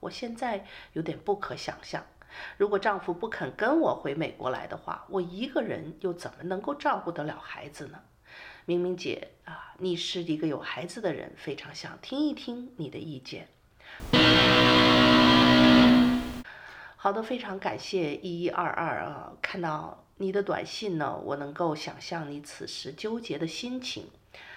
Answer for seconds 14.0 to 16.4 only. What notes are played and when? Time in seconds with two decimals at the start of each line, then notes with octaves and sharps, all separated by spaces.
14.14 B3 D#4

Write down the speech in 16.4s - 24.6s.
好的，非常感谢一一二二啊，看到你的短信呢，我能够想象你此时纠结的心情。